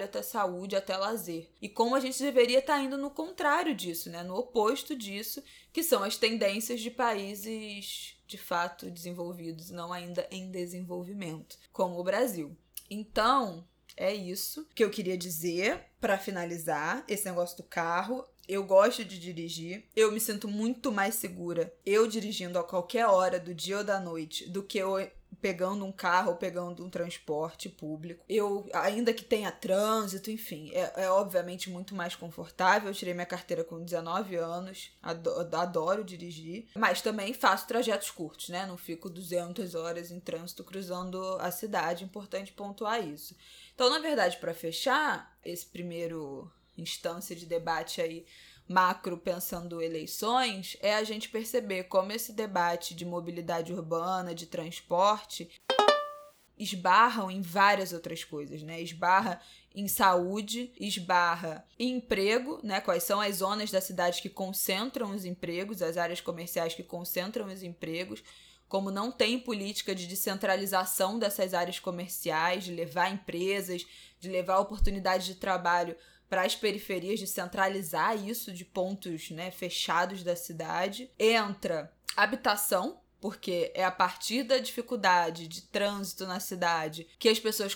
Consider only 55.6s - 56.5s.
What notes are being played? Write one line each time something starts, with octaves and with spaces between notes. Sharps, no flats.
C5
G#4
D5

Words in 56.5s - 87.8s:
esbarram em várias outras coisas, né? Esbarra em saúde, esbarra em emprego, né? Quais são as zonas da cidade que concentram os empregos, as áreas comerciais que concentram os empregos como não tem política de descentralização dessas áreas comerciais, de levar empresas, de levar oportunidades de trabalho para as periferias, de centralizar isso de pontos né, fechados da cidade. Entra habitação, porque é a partir da dificuldade de trânsito na cidade que as pessoas